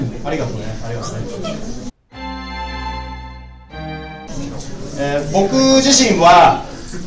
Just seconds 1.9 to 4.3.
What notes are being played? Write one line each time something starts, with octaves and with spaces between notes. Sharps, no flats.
B1 C4 A5 C7
C2 D#3 G5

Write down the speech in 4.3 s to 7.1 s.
えー僕自身は